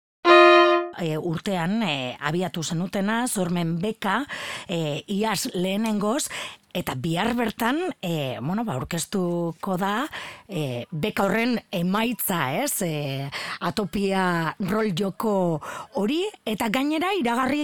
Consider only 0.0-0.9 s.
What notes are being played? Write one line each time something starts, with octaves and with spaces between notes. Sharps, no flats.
F4 D#5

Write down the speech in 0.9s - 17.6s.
e, urtean e, abiatu zenutena zormen beka e, iaz lehenengoz eta bihar bertan e, bueno, ba, orkestuko da e, beka horren emaitza ez? E, atopia rol joko hori. Eta gainera iragarri